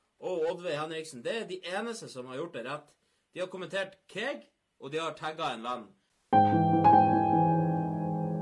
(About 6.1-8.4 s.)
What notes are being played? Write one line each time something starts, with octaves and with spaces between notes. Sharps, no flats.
G#2 G5
E3
E3
G#5
G#2 G5
E3
E3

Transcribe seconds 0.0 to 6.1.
og Oddveig Henriksen. Det er de eneste som har gjort det rett. De har kommentert Keg, og de har tagga en venn.